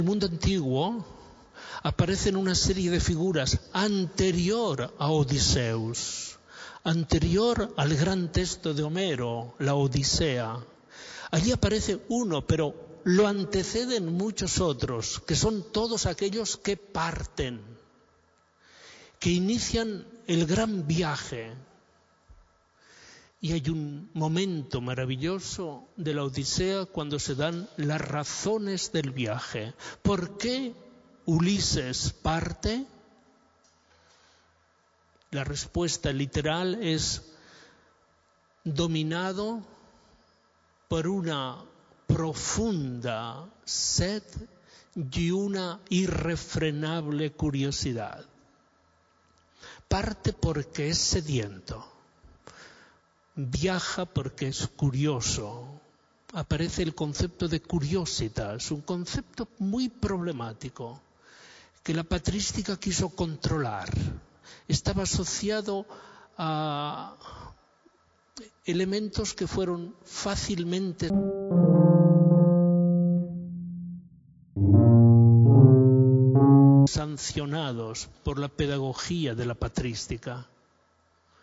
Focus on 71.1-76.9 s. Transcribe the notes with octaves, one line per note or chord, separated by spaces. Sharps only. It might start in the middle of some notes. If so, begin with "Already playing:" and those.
Already playing: G3
F3
D#3
F3
F3
G2
G#2
A#2
C#3
C3
C#3